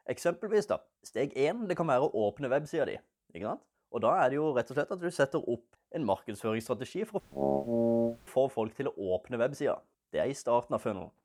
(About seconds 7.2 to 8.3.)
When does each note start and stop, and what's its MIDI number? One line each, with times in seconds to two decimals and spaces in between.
7.34 7.57 37
7.66 8.07 46